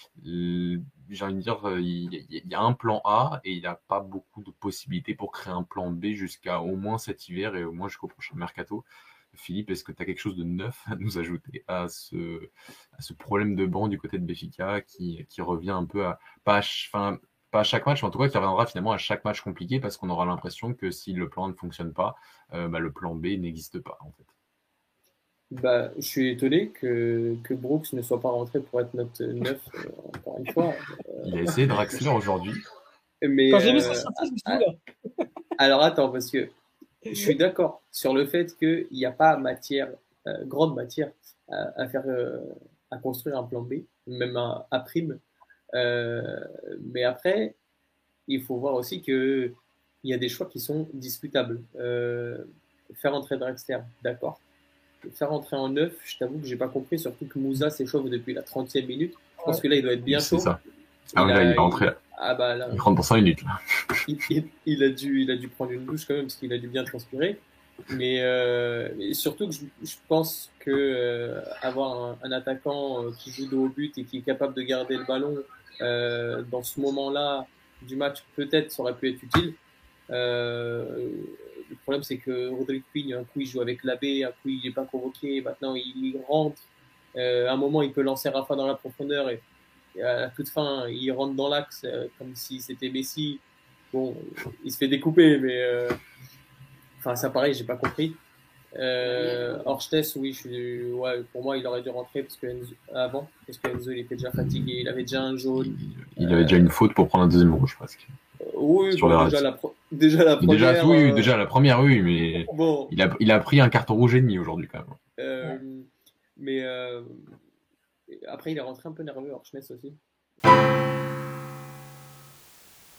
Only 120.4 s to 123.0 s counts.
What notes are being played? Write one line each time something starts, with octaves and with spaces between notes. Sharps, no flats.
C#2 A2 C4 B5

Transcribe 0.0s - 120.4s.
j'ai envie de dire, il, il, y a un plan A et il n'y a pas beaucoup de possibilités pour créer un plan B jusqu'à au moins cet hiver et au moins jusqu'au prochain mercato. Philippe, est-ce que tu as quelque chose de neuf à nous ajouter à ce, à ce problème de banc du côté de Béfica qui, qui revient un peu à pas, enfin, pas à chaque match, mais en tout cas qui reviendra finalement à chaque match compliqué parce qu'on aura l'impression que si le plan ne fonctionne pas, euh, bah, le plan B n'existe pas en fait. Bah, je suis étonné que, que Brooks ne soit pas rentré pour être notre neuf euh, encore une fois. Euh... Il a essayé Draxler aujourd'hui. Mais, Quand j'ai vu ça sortir, je me suis dit là. Alors attends, parce que je suis d'accord sur le fait qu'il n'y a pas matière, euh, grande matière à, faire, euh, à construire un plan B, même à, prime. Euh, mais après, il faut voir aussi que il y a des choix qui sont discutables. faire entrer Drexler, d'accord. Faire entrer en neuf, je t'avoue que j'ai pas compris, surtout que Moussa s'échauffe depuis la 30e minute. Je pense que là, il doit être bien chaud. Ça. Ah oui, là, il est rentré. Ah bah là, il rentre pour 5 minutes. Il, a dû, il a dû prendre une douche quand même parce qu'il a dû bien transpirer. Mais, euh, surtout que je, pense que euh, avoir un, attaquant euh, qui joue de haut but et qui est capable de garder le ballon euh, dans ce moment-là du match, peut-être ça aurait pu être utile. Euh, le problème c'est que Rodrigue Pigne, un coup il joue avec l'abbé, un coup il n'est pas convoqué, maintenant il, rentre. à un moment il peut lancer Rafa dans la profondeur et à la toute fin, il rentre dans l'axe euh, comme si c'était Messi. Bon, il se fait découper, mais euh, enfin ça pareil, j'ai pas compris. Euh, oui, je suis, ouais, pour moi, il aurait dû rentrer parce que avant, parce que Enzo il était déjà fatigué, il avait déjà un jaune. Il, avait déjà une faute pour prendre un deuxième rouge presque. oui, déjà, la déjà la première. Déjà, oui, déjà la première, oui, mais bon. il a, il a pris un carton rouge et demi aujourd'hui quand même. mais après, il est rentré un peu nerveux, Schmidt aussi.